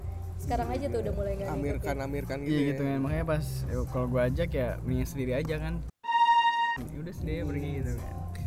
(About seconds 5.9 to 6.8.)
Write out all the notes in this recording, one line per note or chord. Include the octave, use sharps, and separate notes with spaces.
A#5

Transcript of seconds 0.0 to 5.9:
Sekarang aja tuh udah mulai nggak Amirkan Amirkan gitu Iya ya? gitu kan makanya pas eh, kalau gue ajak ya mendingan sendiri aja kan.